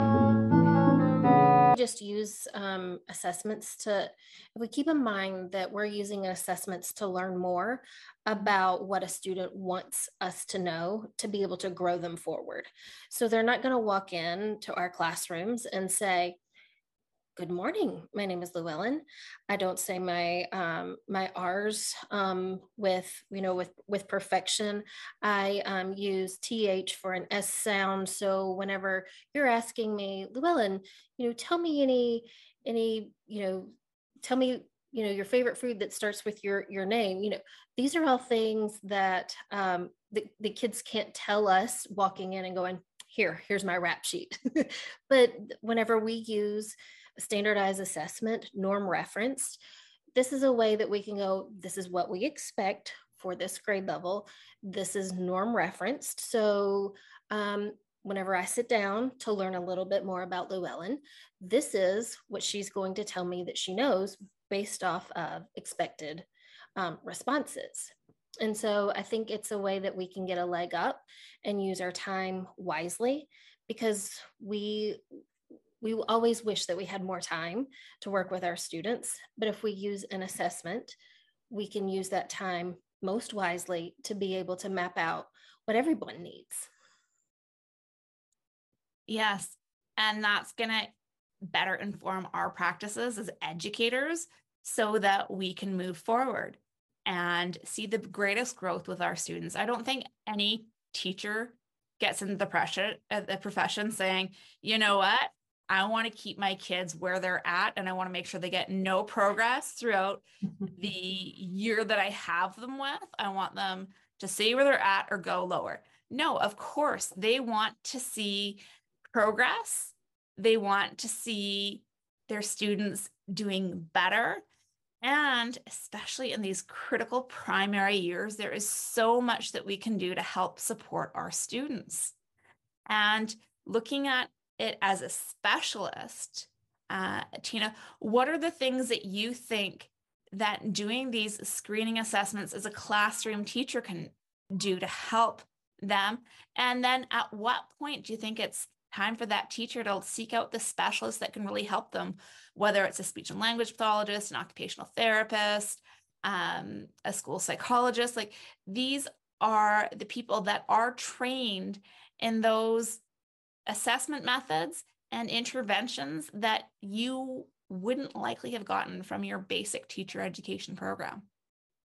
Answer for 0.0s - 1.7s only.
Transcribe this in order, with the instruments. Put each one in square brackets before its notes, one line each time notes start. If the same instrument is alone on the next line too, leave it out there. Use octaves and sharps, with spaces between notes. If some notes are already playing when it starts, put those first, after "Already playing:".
Already playing: [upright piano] A2 [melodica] C#4
[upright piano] A2
[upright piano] E3 [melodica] D4
[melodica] D4
C#4
[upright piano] D4
[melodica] C4
[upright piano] C#3 [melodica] B3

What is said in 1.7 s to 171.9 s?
just use um, assessments to, if we keep in mind that we're using assessments to learn more about what a student wants us to know to be able to grow them forward. So they're not going to walk in to our classrooms and say, Good morning. My name is Lou Ellen. I don't say my um, my R's um, with you know with with perfection. I um, use th for an s sound. So whenever you're asking me, Lou Ellen, you know, tell me any any you know, tell me you know your favorite food that starts with your your name. You know, these are all things that um, the the kids can't tell us walking in and going here. Here's my rap sheet. but whenever we use standardized assessment, norm referenced. This is a way that we can go, this is what we expect for this grade level. This is norm referenced. So um, whenever I sit down to learn a little bit more about Lou Ellen, this is what she's going to tell me that she knows based off of expected um, responses. And so I think it's a way that we can get a leg up and use our time wisely because we we always wish that we had more time to work with our students, but if we use an assessment, we can use that time most wisely to be able to map out what everyone needs. Yes. And that's going to better inform our practices as educators so that we can move forward and see the greatest growth with our students. I don't think any teacher gets into the pressure uh, the profession saying, you know what, I want to keep my kids where they're at and I want to make sure they get no progress throughout the year that I have them with. I want them to stay where they're at or go lower. No, of course, they want to see progress. They want to see their students doing better. And especially in these critical primary years, there is so much that we can do to help support our students. And looking at it as a specialist, uh, Tina, what are the things that you think that doing these screening assessments as a classroom teacher can do to help them? And then at what point do you think it's time for that teacher to seek out the specialist that can really help them, whether it's a speech and language pathologist, an occupational therapist, um, a school psychologist? Like these are the people that are trained in those assessment methods and interventions that you wouldn't likely have gotten from your basic teacher education program.